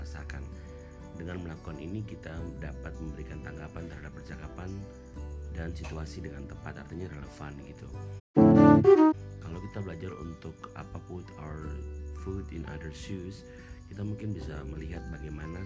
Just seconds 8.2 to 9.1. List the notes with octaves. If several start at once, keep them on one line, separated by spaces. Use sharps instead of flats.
F2 A2 D3 E4
D4
F#4 G4
D#4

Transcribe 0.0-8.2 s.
rasakan. Dengan melakukan ini kita dapat memberikan tanggapan terhadap percakapan dan situasi dengan tepat artinya relevan gitu.